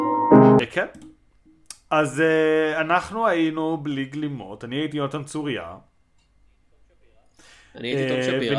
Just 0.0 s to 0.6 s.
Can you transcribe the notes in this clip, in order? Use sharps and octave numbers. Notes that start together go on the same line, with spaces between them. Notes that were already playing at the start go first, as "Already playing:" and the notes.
Already playing: A#5 C6
C3 D#3 G#3 D#4